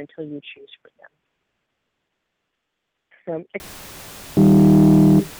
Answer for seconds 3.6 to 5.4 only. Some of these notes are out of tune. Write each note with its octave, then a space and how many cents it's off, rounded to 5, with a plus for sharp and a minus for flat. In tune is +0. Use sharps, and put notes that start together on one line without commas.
D#3 +0 G3 -10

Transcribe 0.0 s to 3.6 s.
until you choose for them. So,